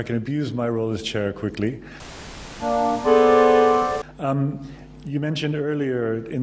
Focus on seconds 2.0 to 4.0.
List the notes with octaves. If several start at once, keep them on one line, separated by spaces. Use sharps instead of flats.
A#3 D4
B3 G#4 A4 C5 D5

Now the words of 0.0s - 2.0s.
can abuse my role as chair quickly.